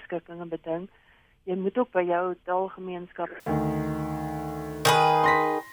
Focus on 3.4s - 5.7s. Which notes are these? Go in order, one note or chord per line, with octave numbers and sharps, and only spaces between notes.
D2 D#3
D#3 G#4 B4
C6 A#6 B6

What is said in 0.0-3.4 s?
skikkinge bedink. Jy moet ook by jou taalgemeenskap